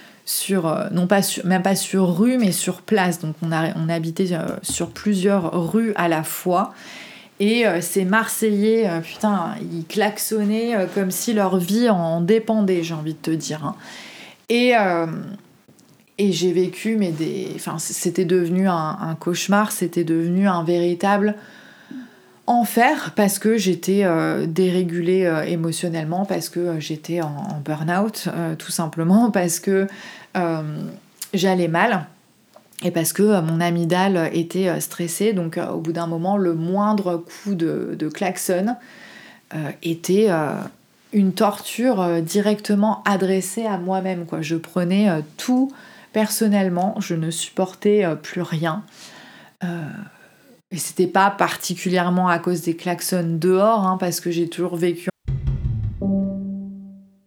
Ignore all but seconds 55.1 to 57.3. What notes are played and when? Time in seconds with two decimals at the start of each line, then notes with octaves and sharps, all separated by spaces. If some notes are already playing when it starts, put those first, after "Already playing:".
55.28 C3
55.47 C3
55.64 A2
55.83 G2
56.01 G3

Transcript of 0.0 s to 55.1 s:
sur, euh, non pas même pas sur rue, mais sur place. Donc on, habitait euh, sur plusieurs rues à la fois. Et ces Marseillais, putain, ils klaxonnaient comme si leur vie en dépendait, j'ai envie de te dire. Hein. Et, et j'ai vécu, mais des. Enfin, c'était devenu un, cauchemar, c'était devenu un véritable enfer parce que j'étais dérégulée émotionnellement, parce que j'étais en, burn-out, tout simplement, parce que euh, j'allais mal et parce que euh, mon amygdale était euh, stressée. Donc au bout d'un moment, le moindre coup de, klaxon était une torture directement adressée à moi-même. Quoi. Je prenais tout personnellement, je ne supportais plus rien. et c'était pas particulièrement à cause des klaxons dehors, hein, parce que j'ai toujours vécu